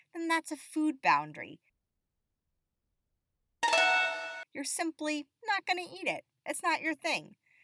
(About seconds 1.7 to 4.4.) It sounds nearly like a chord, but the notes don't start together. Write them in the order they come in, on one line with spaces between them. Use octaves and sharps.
A#5 A5 E5 F#5